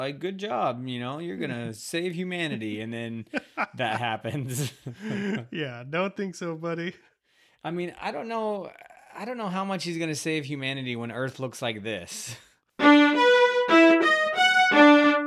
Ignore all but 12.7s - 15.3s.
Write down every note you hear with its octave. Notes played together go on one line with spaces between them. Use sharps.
D4
B4
E4
D#5
F#5
D4